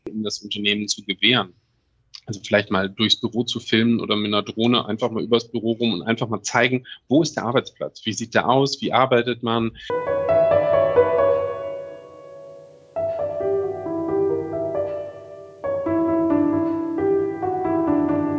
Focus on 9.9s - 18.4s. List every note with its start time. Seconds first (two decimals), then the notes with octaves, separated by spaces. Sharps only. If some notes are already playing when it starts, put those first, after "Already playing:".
Already playing: B4
10.07 C#5
10.29 E5
10.51 D5
10.73 C#5
10.96 B4
11.18 C#5
12.96 E5
13.19 D5
13.40 G4
13.63 F#4
13.86 E4
14.08 G4
14.30 A#4
14.53 E5
14.75 D5
15.64 C#5
15.86 E4
16.08 E4
16.30 D4
16.53 E4
16.98 G4
17.42 F#4
17.65 E4
17.87 D4
18.09 D4